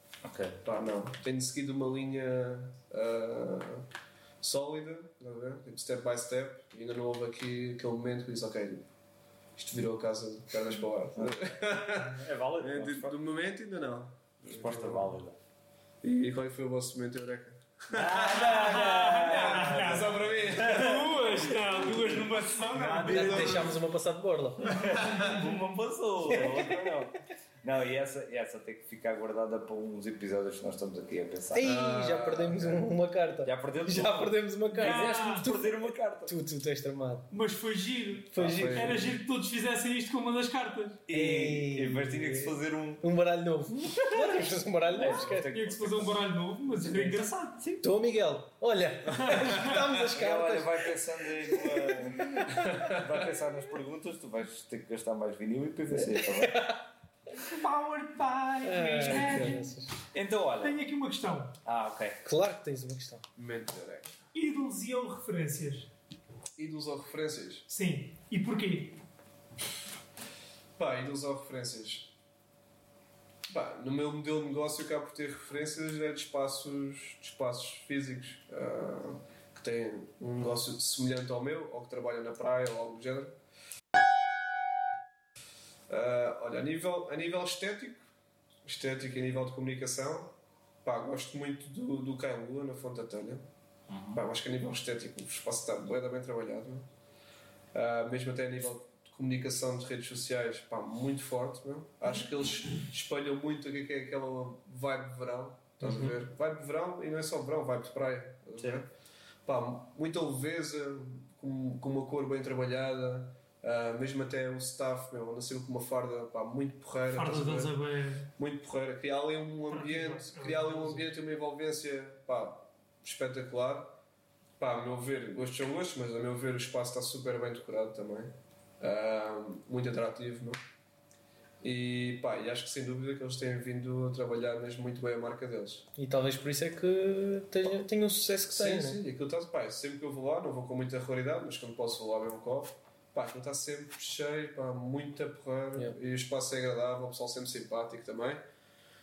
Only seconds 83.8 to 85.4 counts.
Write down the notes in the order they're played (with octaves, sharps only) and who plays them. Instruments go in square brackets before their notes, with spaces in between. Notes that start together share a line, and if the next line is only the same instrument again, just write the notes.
[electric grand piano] F#5 G5 G#6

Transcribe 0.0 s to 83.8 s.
Ok. Pá, não. Tenho seguido uma linha ah, sólida, a ver? Tipo, step by step, e ainda não houve aqui aquele momento que disse, ok, isto virou a casa de pernas para o ar. É válido. É, uma de, resposta- do momento ainda não. Resposta válida. E, qual é foi o vosso momento eureka? Ah, só para mim! Duas, não, duas numa sessão, não. Deixámos uma passar de borla. Uma passou, a outra não. Não, e essa, e essa tem que ficar guardada para uns episódios que nós estamos aqui a pensar. Ei, já perdemos um- uma carta. Já perdemos Já uma. perdemos uma carta. Fizeste-me perder uma carta. Tu, tu tens tramado. Mas foi giro. Foi Ah, giro. foi. Era giro que todos fizessem isto com uma das cartas. E, e mas tinha que se fazer um. Um baralho novo. Não, de fazer um baralho novo. esquece. Tinha que se fazer um baralho novo, mas era engraçado. Sim. Estou, Miguel. Olha, escutámos as Olha, cartas. vai pensando. Vai pensar nas perguntas, tu vais ter que gastar mais vinil e PVC, está bem? Powered by Magic. caraças. Então, olha. Tenho aqui uma questão. Ah, ok. claro que tens uma questão. Momento eureka. Ídolos e ou referências? Ídolos ou referências? Sim. E porquê? Pá, ídolos ou referências? Pá, no meu modelo de negócio eu acabo por ter referências é de espaços, de espaços físicos que têm um negócio semelhante ao meu ou que trabalham na praia ou algo do género.